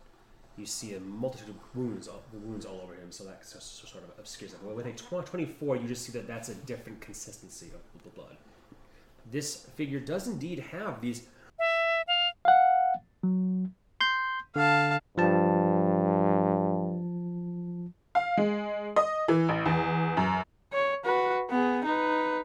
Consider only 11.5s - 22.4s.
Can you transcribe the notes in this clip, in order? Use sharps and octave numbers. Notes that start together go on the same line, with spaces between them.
E5
F5
F5 F#5
F#3
C6 G6
D3 F5 A5
G2 F3 A5
F5
G#3
D#5
E3
A1
E2
F#2
C#5
F#4 B4
B3 G#4
D#4 B4